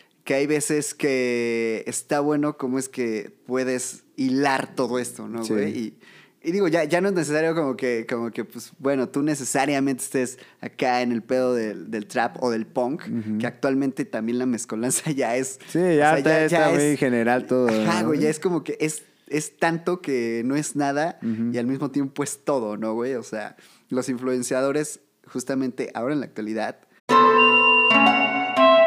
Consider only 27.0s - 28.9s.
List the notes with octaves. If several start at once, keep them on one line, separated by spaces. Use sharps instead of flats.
B3 A4 C5
F7
A3 C#4
F#5
C4 E5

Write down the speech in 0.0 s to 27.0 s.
que hay veces que está bueno cómo es que puedes hilar todo esto, ¿no, Sí. güey? Y, y digo, ya, ya no es necesario como que, como que, pues, bueno, tú necesariamente estés acá en el pedo del, del trap o del punk, que actualmente también la mezcolanza ya es... Sí, o ya, sea, está, está muy es- general todo. Ajá, ¿no? güey, ya es como que es, es tanto que no es nada y al mismo tiempo es todo, ¿no, güey? O sea, los influenciadores, justamente ahora en la actualidad,